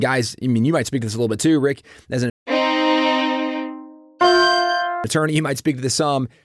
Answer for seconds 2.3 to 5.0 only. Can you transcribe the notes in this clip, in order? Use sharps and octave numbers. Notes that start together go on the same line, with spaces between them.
C4 D#4
F4 E5 G6